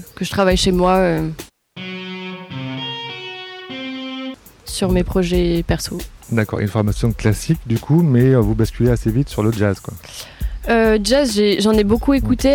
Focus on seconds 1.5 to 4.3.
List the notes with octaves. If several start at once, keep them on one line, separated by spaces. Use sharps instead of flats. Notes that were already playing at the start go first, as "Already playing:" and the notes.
F#3
C3
A#4
F#4
C4